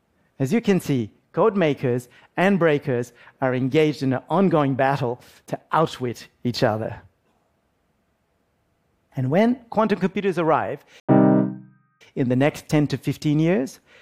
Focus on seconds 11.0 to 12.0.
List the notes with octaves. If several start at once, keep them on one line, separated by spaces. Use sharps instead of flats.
C3 D#3 G3 D#4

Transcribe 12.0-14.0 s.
in the next 10 to 15 years,